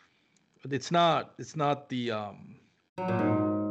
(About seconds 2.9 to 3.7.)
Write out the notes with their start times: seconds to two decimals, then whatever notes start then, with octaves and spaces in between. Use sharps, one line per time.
2.98 F#3
3.08 A#2
3.19 G#2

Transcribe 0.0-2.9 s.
But it's not. It's not the. Um,